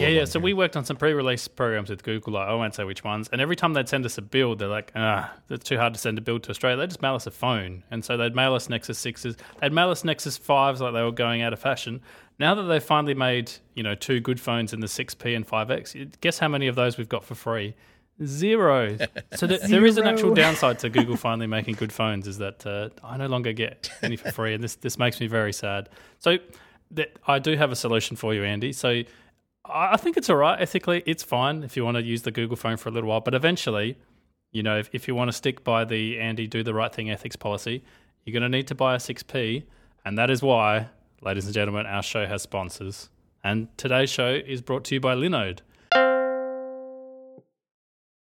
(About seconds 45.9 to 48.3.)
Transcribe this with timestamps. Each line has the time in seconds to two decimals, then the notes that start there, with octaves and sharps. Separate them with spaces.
45.92 C4 F5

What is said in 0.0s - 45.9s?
Yeah, yeah. one, So we worked on some pre-release programs with Google. Like, I won't say which ones. And every time they'd send us a build, they're like, "Ah, it's too hard to send a build to Australia." They just mail us a phone, and so they'd mail us Nexus sixes. They'd mail us Nexus fives, like they were going out of fashion. Now that they've finally made, you know, two good phones in the six P and five X, guess how many of those we've got for free? Zero. So th- there is an actual downside to Google finally making good phones. Is that uh, I no longer get any for free, and this this makes me very sad. So that I do have a solution for you, Andy. So I think it's all right ethically. It's fine if you want to use the Google phone for a little while, but eventually, you know, if, if you want to stick by the Andy do the right thing ethics policy, you're going to need to buy a 6P, and that is why, ladies and gentlemen, our show has sponsors. And today's show is brought to you by Linode.